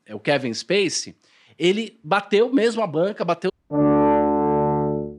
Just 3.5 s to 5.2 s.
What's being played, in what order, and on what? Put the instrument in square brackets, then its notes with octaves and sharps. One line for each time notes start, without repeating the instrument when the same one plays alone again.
[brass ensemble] D2 D3 D4